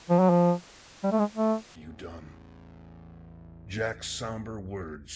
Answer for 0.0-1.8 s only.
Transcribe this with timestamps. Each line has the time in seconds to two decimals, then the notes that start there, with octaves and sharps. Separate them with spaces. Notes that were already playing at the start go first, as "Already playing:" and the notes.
0.10 F3
0.20 F#3
0.30 F3
1.04 G3
1.12 A3
1.19 G#3
1.35 A3